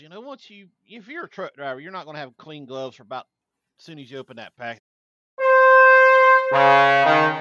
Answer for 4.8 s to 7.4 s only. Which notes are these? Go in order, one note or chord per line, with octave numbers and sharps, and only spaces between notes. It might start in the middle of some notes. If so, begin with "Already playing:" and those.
C5
C#3
D#3